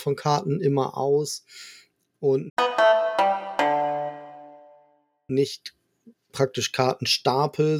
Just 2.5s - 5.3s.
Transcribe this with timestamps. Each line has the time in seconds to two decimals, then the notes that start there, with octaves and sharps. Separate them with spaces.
2.58 B3
2.78 A3
3.19 G3
3.59 D3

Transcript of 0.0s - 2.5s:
von Karten immer aus und